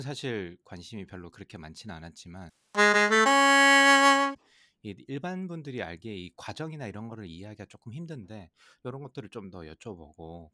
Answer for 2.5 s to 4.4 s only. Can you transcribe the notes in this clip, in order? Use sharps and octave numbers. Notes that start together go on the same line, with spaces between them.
G#3
G#3
A3
C#4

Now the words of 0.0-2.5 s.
사실 관심이 별로 그렇게 많지는 않았지만